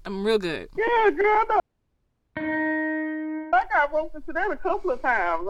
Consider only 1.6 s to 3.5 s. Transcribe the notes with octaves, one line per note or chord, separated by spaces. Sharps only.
D#4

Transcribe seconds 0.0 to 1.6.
I'm real good. Yeah, girl, I know.